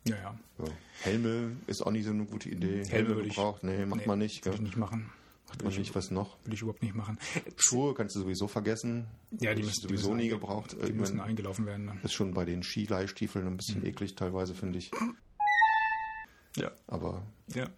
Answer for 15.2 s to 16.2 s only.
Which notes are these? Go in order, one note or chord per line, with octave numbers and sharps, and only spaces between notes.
G#5
B6
A#6
A5